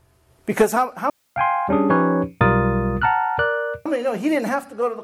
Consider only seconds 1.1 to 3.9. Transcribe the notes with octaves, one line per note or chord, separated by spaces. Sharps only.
F5 G5 G#5 C6
G3 C#4 D4 G#4
F3 C#4 D#4 G4 B4 C#5
B1 G3 F4 A#4 D#6 A6
F#5 A5 A#5 F6 F#6
A#4 D5 F#6